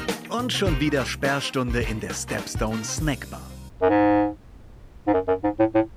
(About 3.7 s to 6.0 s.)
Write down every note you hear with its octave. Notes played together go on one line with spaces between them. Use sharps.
F#2
G#2
G#2
F#2
F#2
G#2
A2
A2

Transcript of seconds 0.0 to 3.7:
Und schon wieder Sperrstunde in der Stepstone Snackbar.